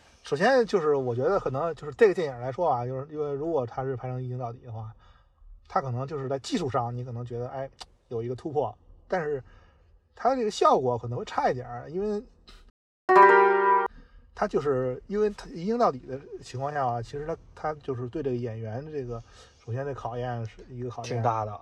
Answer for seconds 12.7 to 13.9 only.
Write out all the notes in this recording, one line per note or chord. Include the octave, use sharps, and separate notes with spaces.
F#4
G3
G4
A#4